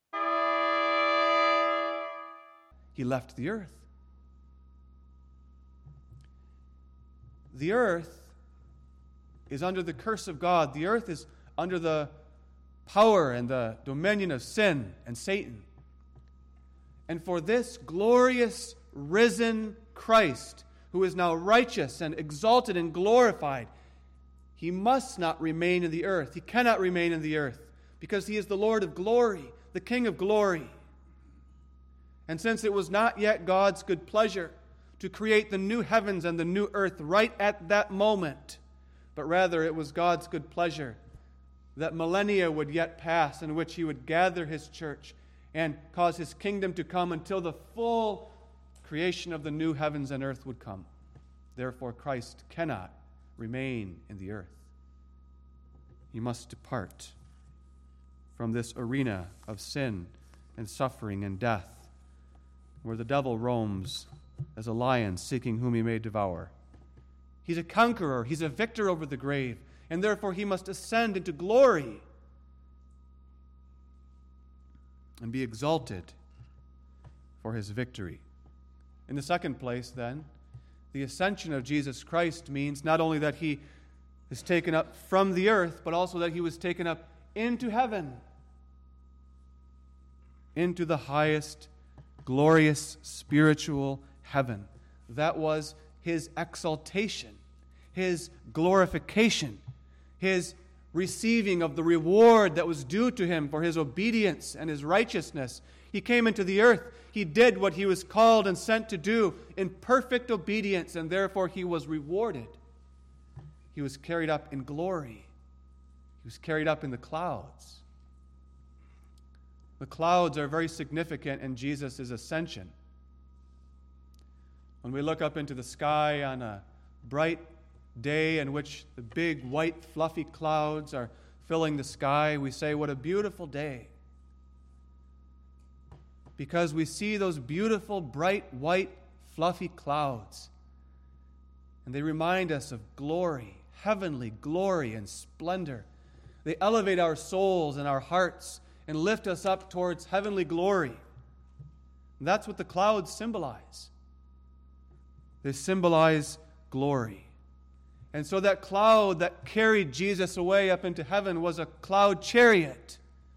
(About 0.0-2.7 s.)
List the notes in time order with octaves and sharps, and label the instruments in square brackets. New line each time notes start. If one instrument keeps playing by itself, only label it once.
[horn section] E4 G#4 D5